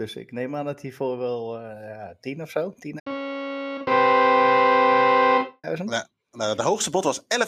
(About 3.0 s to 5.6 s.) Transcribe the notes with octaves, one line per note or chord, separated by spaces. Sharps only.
C#4
C4 G4 B4 C5